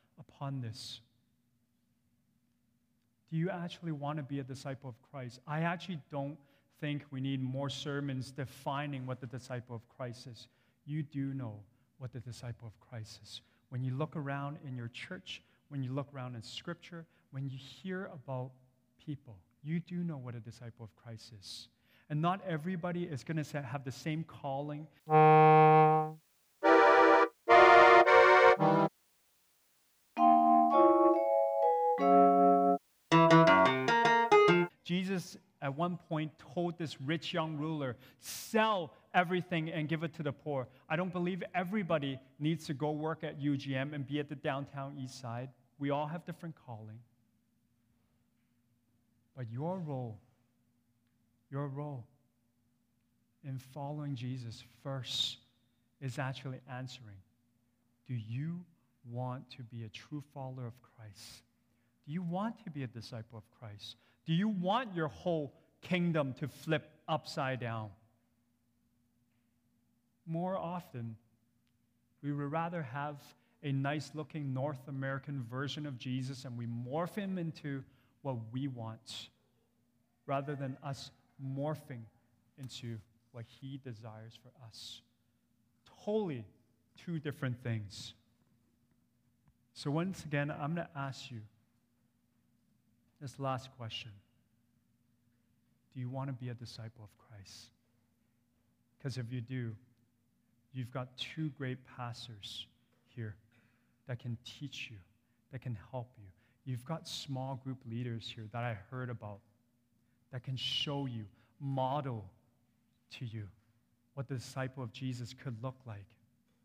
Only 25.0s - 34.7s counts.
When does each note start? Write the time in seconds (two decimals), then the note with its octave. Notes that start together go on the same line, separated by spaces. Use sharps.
25.09 D#3
26.64 E4 G4 A#4 B4 D5
27.49 F4 F#4 A#4 D5 D#5 F5
28.06 F#4 A#4 C5 D5 F#5
28.59 D#3 E3 G3
30.17 A#3 D#4 F5 G5 C6
30.70 E4 F4 C#5 D#5 G#5 C#6
31.12 C#5 E5 G#5
31.62 B4 G#5
31.98 F#3 C#4 G#4 C#5 F5 E6
33.12 E3
33.30 E3
33.47 F#2
33.65 C3
33.88 A#3
34.05 A#3
34.32 G#4
34.48 F3